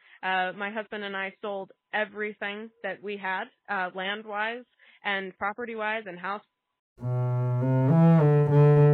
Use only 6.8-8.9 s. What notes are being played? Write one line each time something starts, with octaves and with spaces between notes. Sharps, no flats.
B2
C3
E3
D3
D3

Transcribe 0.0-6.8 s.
uh, my husband and I sold everything that we had, uh, land wise and property wise and house